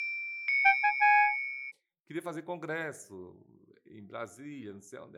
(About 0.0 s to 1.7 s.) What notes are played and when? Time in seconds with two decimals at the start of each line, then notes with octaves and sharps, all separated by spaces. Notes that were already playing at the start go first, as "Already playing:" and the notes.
Already playing: D7
0.48 C#7
0.65 G5 D7
0.84 G#5
1.01 G#5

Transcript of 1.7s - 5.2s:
Queria fazer congresso em Brasília, não sei onde.